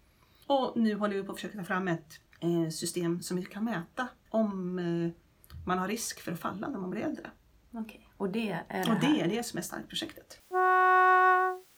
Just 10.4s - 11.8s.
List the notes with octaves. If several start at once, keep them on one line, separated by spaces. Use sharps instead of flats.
F#4